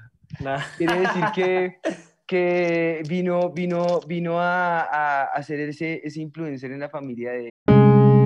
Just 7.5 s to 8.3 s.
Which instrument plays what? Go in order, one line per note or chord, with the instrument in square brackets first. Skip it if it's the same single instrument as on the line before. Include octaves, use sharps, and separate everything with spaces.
[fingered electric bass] C3 G3 C#4 [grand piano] G#3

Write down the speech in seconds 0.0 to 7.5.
Quiere decir que, que vino, vino, vino a, a, a ser ese, ese influencer en la familia de